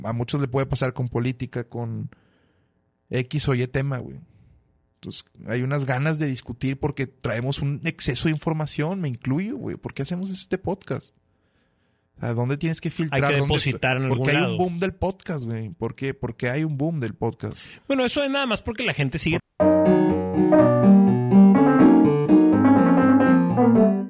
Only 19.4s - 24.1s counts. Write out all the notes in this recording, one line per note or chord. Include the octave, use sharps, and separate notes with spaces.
F#2 D#4
D#3 F#3
F#2
D#3 F#3
D#4
B2 D4
G3 A#3
B2
G3 A#3
D3 C#4
C4
F#3 A#3 C#4 D#4
D3
F#3 A#3 D#4
G#2 C4
C#4
F3 A#3 C4
C#4
G#2 C4
C#4
C4
F3 A#3
A#2
B3
A#3
G3 A3 B3